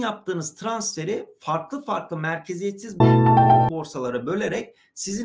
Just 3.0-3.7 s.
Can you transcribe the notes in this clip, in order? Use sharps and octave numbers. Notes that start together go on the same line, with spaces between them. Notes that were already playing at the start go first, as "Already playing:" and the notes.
Already playing: B2 A3 E4 A5
A5
G5
G5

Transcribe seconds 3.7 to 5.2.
borsalara bölerek sizin